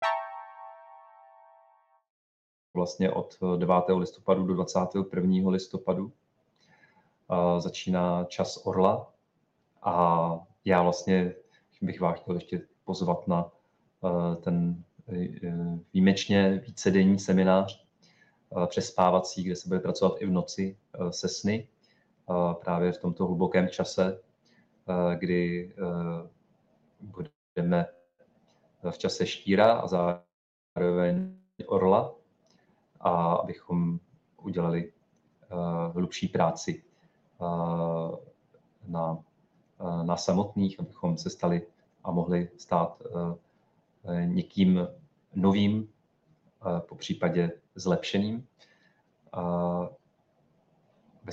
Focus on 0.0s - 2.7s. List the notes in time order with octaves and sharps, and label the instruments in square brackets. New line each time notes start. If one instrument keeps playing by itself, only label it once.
[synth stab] E5 G5 A5 A#5 C#6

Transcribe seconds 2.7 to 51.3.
vlastně od 9. listopadu do 21. listopadu. Začíná čas Orla a já vlastně bych vás chtěl ještě pozvat na ten výjimečně vícedenní seminář přespávací, kde se bude pracovat i v noci se sny, právě v tomto hlubokém čase, kdy budeme v čase štíra a zároveň orla, a abychom udělali hlubší práci na, na samotných, abychom se stali a mohli stát někým novým, po případě zlepšeným, aby